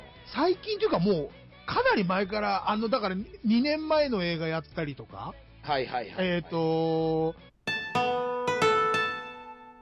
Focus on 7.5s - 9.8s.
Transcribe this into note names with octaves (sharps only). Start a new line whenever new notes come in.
A5
B3
B4
A4
A5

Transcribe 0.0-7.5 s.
最近というかもう、かなり前から、あの、だから2年前の映画やったりとか、はいはいはい。えっ、、と、